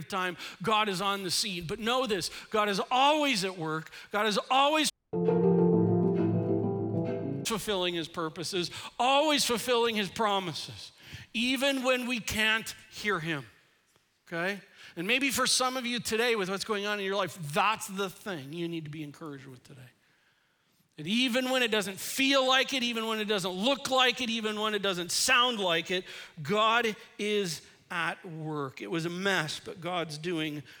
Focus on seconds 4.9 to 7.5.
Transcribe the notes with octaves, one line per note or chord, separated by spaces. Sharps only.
F3 A4
F3 A#4
F3 G4
F3 A4
A2
F3
G3
A2
E3
A2 G4
G3
A2
E3
G3
C#3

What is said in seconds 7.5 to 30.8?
fulfilling his purposes, always fulfilling his promises, even when we can't hear him. Okay? And maybe for some of you today, with what's going on in your life, that's the thing you need to be encouraged with today. That even when it doesn't feel like it, even when it doesn't look like it, even when it doesn't sound like it, God is at work. It was a mess, but God's doing